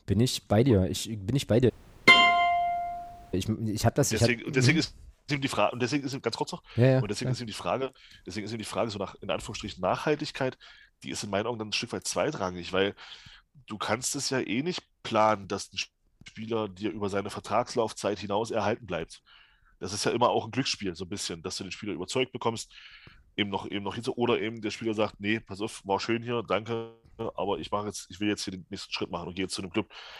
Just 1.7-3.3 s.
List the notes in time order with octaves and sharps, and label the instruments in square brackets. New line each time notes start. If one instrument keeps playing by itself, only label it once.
[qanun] F5 C6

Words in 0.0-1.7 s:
Bin ich bei dir. Ich bin ich bei dir.